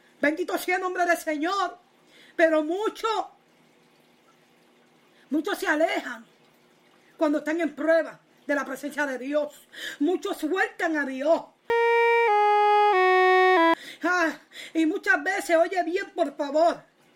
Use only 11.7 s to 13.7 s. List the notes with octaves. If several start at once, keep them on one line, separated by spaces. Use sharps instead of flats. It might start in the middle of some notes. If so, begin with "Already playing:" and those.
Already playing: A#4
G#4
F#4
E4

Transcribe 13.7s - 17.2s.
Ah, y muchas veces, oye bien, por favor,